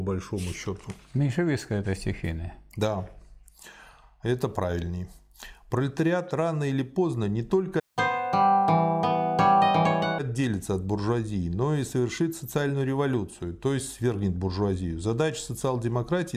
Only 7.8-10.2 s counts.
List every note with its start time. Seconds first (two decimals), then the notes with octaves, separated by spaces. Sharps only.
7.98 B3 C5
8.33 G3
8.68 E3
9.03 B3
9.39 G3 C#5
9.62 D#5
9.74 E3
9.85 C#5
10.02 F#5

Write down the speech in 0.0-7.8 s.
большому счету. Меньшевистское– это стихийное. Да, это правильней. Пролетариат рано или поздно не только